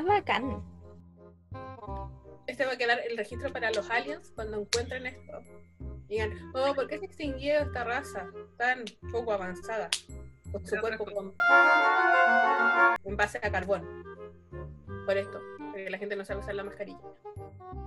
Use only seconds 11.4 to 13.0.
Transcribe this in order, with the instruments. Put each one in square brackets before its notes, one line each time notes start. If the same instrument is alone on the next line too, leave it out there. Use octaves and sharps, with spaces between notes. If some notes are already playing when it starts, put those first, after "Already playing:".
Already playing: [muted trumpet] F5
[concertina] C#4 F4 A#4 C#5
D#4
F#4 A4
[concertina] F4 [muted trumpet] F#5
[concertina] C5 F5
A#3
C#4 F#4 A4
[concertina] A#3 [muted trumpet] F5
[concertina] F4 A#4 C#5